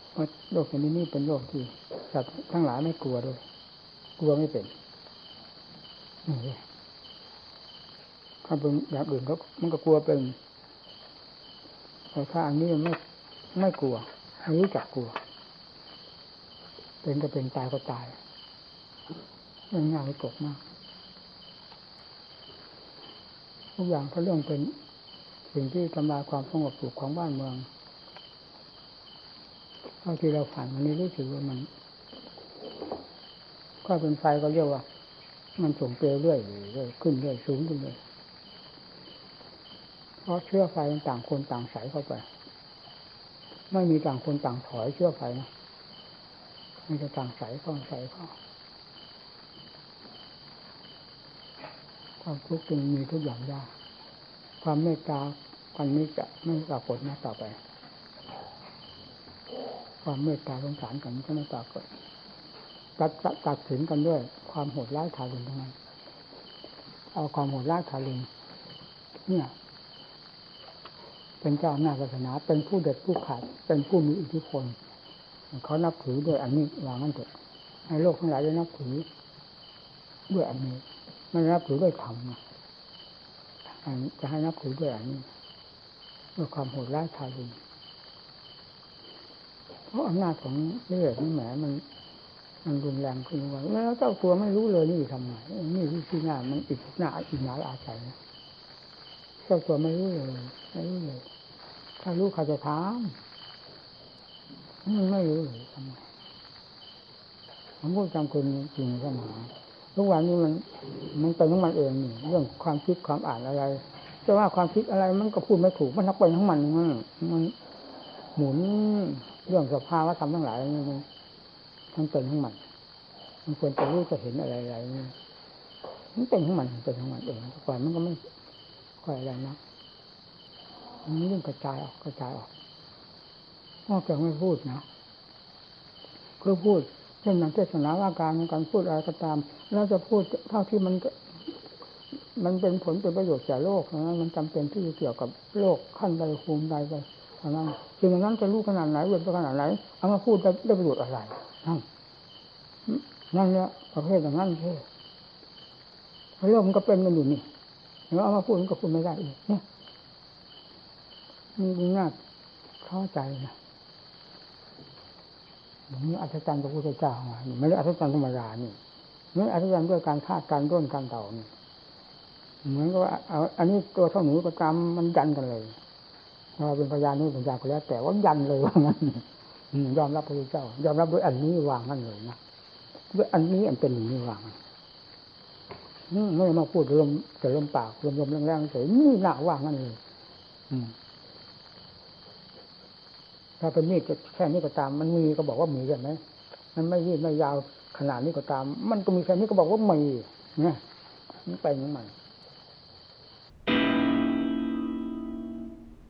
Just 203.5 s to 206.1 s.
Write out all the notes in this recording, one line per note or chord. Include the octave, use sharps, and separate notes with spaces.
A#3 C#4 D#4 E4 G4 B4